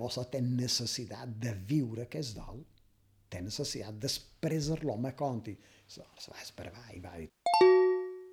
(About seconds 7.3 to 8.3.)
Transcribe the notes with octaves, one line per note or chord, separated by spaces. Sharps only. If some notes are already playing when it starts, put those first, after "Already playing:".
F5
A5
F#4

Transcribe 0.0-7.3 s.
vos té necessitat de viure aquest dol, té necessitat d'expressar-lo, me conti. Se va esperar i va dir